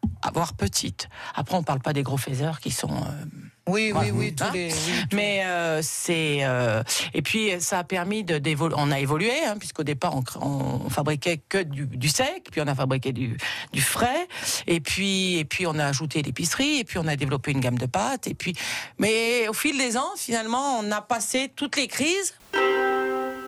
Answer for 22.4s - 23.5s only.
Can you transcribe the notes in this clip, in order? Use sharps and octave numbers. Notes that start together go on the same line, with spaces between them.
C4 E4 G4